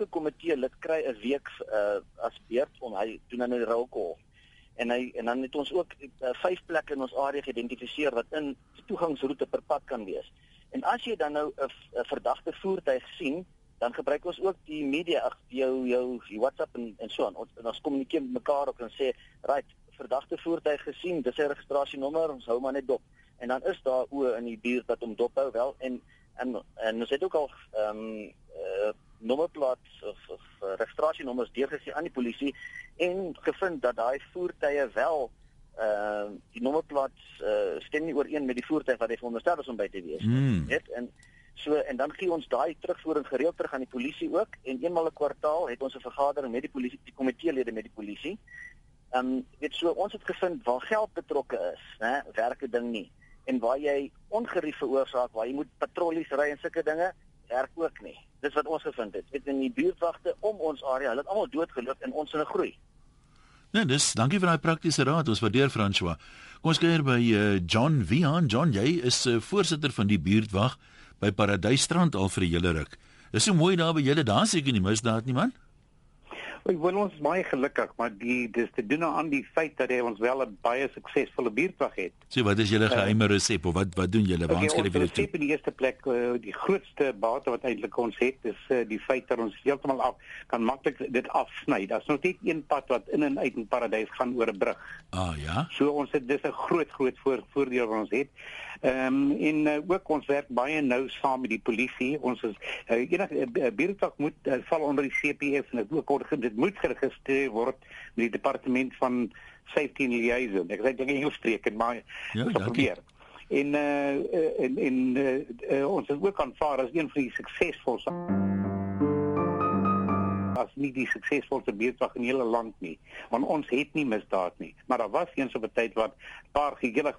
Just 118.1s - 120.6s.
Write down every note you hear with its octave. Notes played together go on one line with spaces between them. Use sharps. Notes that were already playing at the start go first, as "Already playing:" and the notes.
Already playing: F3
G2
G2
D3
F3 D6
D#6
G2
D#6
G2 D6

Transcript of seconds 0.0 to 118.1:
komitee lid kry 'n week uh, as beurt om hy doen dan 'n rolkol. En hy en dan het ons ook 5 uh, plekke in ons area geïdentifiseer wat in toegangsroete per pad kan wees. En as jy dan nou 'n verdagte voertuig sien, dan gebruik ons ook die media ag jou jou die WhatsApp en en so aan. Ons ons kommunikeer met mekaar op en sê, "Right, verdagte voertuig gesien, dis sy registrasienommer, ons hou maar net dop." En dan is daar o in die buurt wat hom dop hou wel en en en ons het ook al ehm um, uh, nommerplaat of, of uh, registrasienommers deurgegee aan die polisie en gevind dat daai voertuie wel ehm uh, die nommerplaat uh, stem nie ooreen met die voertuig wat hy veronderstel is om by te wees hmm. net en so en dan gee ons daai terugvoering gereeld terug aan die polisie ook en eenmal 'n kwartaal het ons 'n vergadering met die polisie die komiteelede met die polisie. Ehm um, weet so ons het gevind waar geld betrokke is né werk dit ding nie en waar jy ongerief veroorsaak waar jy moet patrollies ry en sulke dinge werk ook nie. Dis wat ons gevind het. Weet in die buurtwagte om ons area, hulle het almal doodgeloop en ons in 'n groei. Nee, dis dankie vir daai praktiese raad. Ons waardeer François. Kom ons kyk by uh, John Vian. John, jy is uh, voorsitter van die buurtwag by Paradysstrand al vir 'n hele ruk. Dis so mooi daar by julle. Daar seker nie misdaad nie, man. Ek wil ons baie gelukkig, maar die dis te doen aan die feit dat hy ons wel 'n baie suksesvolle buurtwag het. So wat is julle geheime resep of wat wat doen julle? Waar skryf julle dit? In die eerste plek uh, die grootste bate wat eintlik ons het is uh, die feit dat ons heeltemal af kan maklik dit afsny. Daar's nog net een pad wat in en uit in paradys gaan oor 'n brug. Ah ja. So ons het dis 'n groot groot voor, voordeel wat ons het. Ehm um, en uh, ook ons werk baie nou saam met die polisie. Ons is uh, enige uh, buurtwag moet uh, val onder die CPF en dit ook dit dit moet geregistreer word met die departement van safety and liaison. Ek sê dit in Engels spreek en maar ja, probeer. En uh en en uh, uh, ons is ook aanvaar as een van die suksesvolste